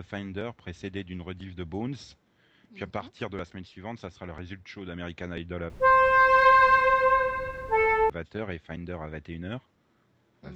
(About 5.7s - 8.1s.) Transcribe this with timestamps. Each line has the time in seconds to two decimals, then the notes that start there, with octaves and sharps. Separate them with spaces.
5.82 C5
7.69 A4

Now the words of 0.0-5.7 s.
Finder, précédé d'une rediff de Bones. Puis à Mhm. partir de la semaine suivante, ça sera le résultat show d'American Idol à